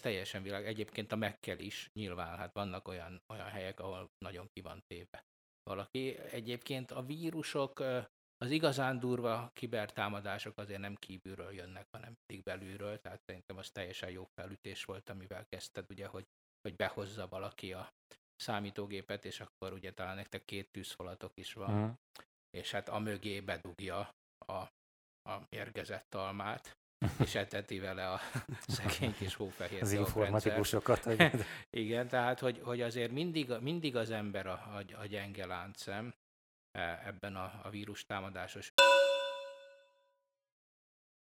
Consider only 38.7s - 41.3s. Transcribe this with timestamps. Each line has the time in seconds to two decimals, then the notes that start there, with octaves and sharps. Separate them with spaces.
38.78 C#5 B5 F#6 E7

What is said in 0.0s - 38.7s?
teljesen világ. Egyébként a megkel is nyilván, hát vannak olyan, olyan helyek, ahol nagyon ki van téve valaki. Egyébként a vírusok, az igazán durva kibertámadások azért nem kívülről jönnek, hanem mindig belülről, tehát szerintem az teljesen jó felütés volt, amivel kezdted, ugye, hogy, hogy behozza valaki a számítógépet, és akkor ugye talán nektek két tűzfalatok is van, uh-huh. és hát a mögé bedugja a, a mérgezett almát, és eteti vele a szegény kis hófehér Az informatikusokat. Igen, tehát hogy, hogy azért mindig, mindig az ember a, a, a gyenge láncem e, ebben a, a vírus támadásos